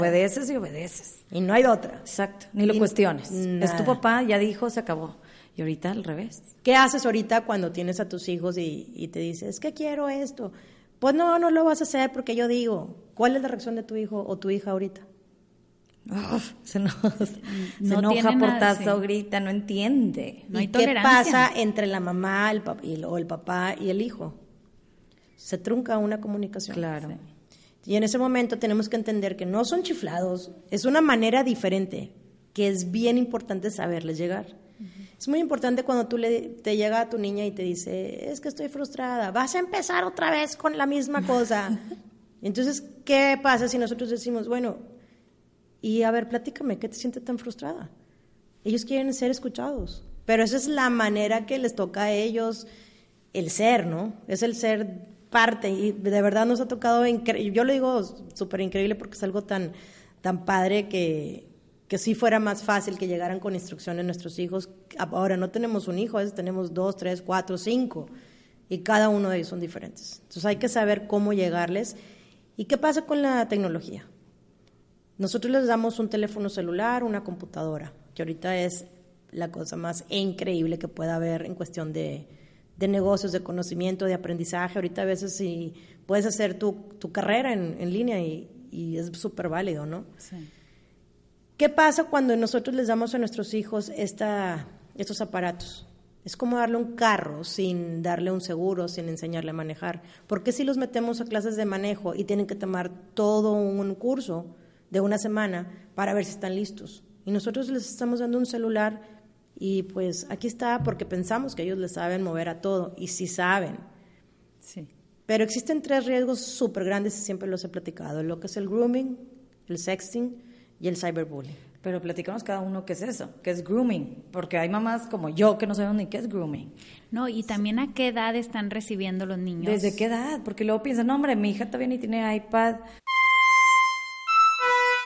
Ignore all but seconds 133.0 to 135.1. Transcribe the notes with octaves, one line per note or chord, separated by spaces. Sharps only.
C6
E6
B4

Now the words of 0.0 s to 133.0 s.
obedeces y obedeces. Y no hay de otra. Exacto. Ni lo Y cuestiones. nada. Es tu papá, ya dijo, se acabó. Y ahorita al revés. ¿Qué haces ahorita cuando tienes a tus hijos y, y te dices, es que quiero esto? Pues no, no lo vas a hacer porque yo digo. ¿Cuál es la reacción de tu hijo o tu hija ahorita? Uf, se enoja, se No enoja nada, portazo, sí. grita, no entiende. No hay ¿Y qué tolerancia. pasa entre la mamá el pap- y el- o el papá y el hijo? Se trunca una comunicación. Claro. Y en ese momento tenemos que entender que no son chiflados, es una manera diferente, que es bien importante saberles llegar. Es muy importante cuando tú le, te llega a tu niña y te dice, es que estoy frustrada, vas a empezar otra vez con la misma cosa. Entonces, ¿qué pasa si nosotros decimos, bueno, y a ver, platícame, ¿qué te siente tan frustrada? Ellos quieren ser escuchados, pero esa es la manera que les toca a ellos el ser, ¿no? Es el ser parte y de verdad nos ha tocado, yo lo digo súper increíble porque es algo tan, tan padre que, que sí fuera más fácil que llegaran con instrucciones nuestros hijos. Ahora no tenemos un hijo, a veces tenemos dos, tres, cuatro, cinco y cada uno de ellos son diferentes. Entonces hay que saber cómo llegarles. ¿Y qué pasa con la tecnología? Nosotros les damos un teléfono celular, una computadora, que ahorita es la cosa más increíble que pueda haber en cuestión de, de negocios, de conocimiento, de aprendizaje. Ahorita a veces si puedes hacer tu, tu carrera en, en línea y, y es súper válido, ¿no? Sí. ¿Qué pasa cuando nosotros les damos a nuestros hijos esta, estos aparatos? Es como darle un carro sin darle un seguro, sin enseñarle a manejar. ¿Por qué si los metemos a clases de manejo y tienen que tomar todo un curso de una semana para ver si están listos? Y nosotros les estamos dando un celular y pues aquí está porque pensamos que ellos le saben mover a todo y sí saben. Sí. Pero existen tres riesgos súper grandes y siempre los he platicado, lo que es el grooming, el sexting y el cyberbullying. Pero platicamos cada uno qué es eso, qué es grooming. Porque hay mamás como yo que no sabemos ni qué es grooming. No, y también a qué edad están recibiendo los niños. ¿Desde qué edad? Porque luego piensan, no, hombre, mi hija todavía ni tiene iPad,